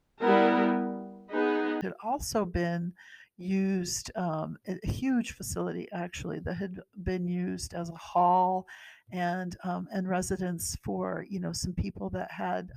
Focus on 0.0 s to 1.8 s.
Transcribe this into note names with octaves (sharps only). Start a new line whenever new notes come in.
G3 B3 E4 A#4
B3 D#4 G#4 B4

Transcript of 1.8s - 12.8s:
had also been used um, a huge facility actually that had been used as a hall and um, and residence for you know some people that had